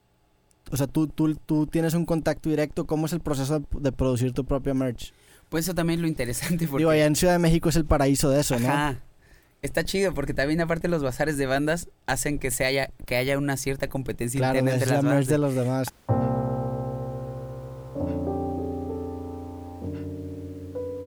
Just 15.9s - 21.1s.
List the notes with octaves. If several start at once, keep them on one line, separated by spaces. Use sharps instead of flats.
C2 A#2 C4
F2 D3 C#4
G4
G#4
A4
F#2 D3
B4